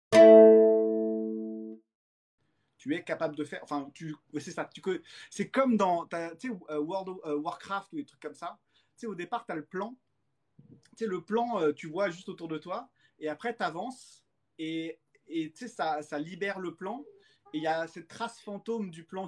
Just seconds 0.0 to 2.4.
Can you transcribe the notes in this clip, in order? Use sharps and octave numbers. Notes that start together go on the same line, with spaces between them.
A3 E4